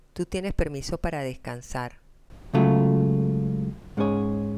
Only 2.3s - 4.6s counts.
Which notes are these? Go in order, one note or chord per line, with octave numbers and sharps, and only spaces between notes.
C#2 C#3 F#3 A3 F4
G#2 G#3 C#4 G#4 C#5